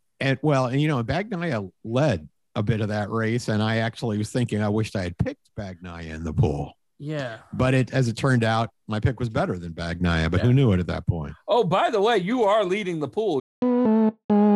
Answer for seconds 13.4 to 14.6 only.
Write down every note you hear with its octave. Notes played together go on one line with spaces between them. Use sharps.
B3
A3
G#3